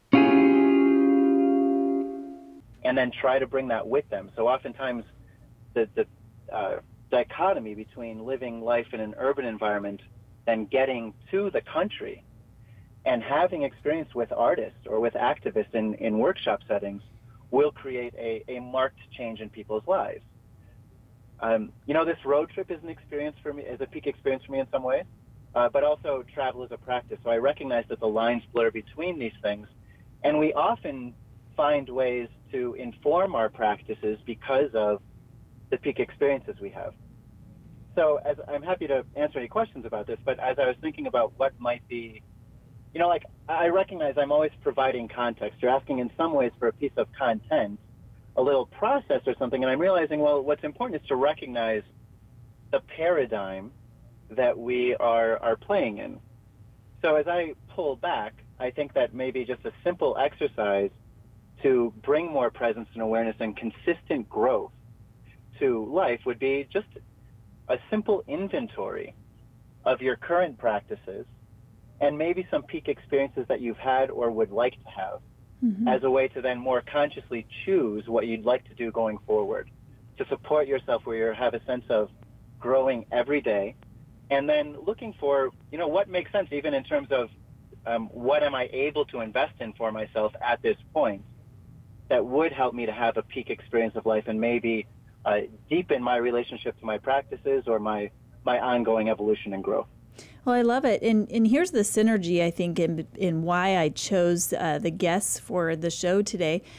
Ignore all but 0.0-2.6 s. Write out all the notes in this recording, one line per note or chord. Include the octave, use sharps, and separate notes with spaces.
C#4 E4 F4 G4 G#4 G#5